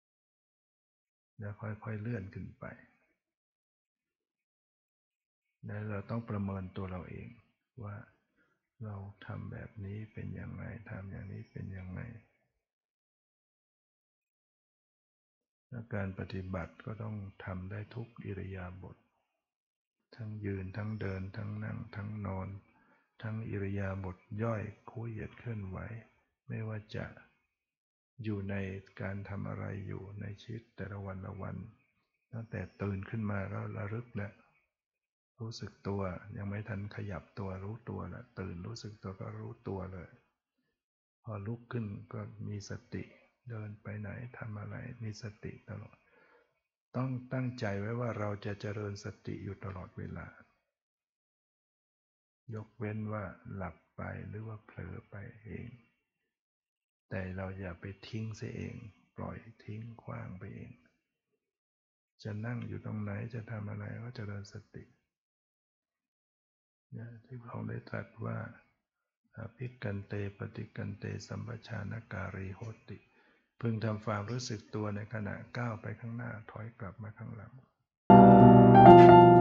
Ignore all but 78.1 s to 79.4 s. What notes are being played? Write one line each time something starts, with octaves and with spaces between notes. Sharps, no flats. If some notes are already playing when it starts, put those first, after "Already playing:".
Already playing: C2 B2 G3 F5 A5
B2
G5
F3 F5 A5
F5 A5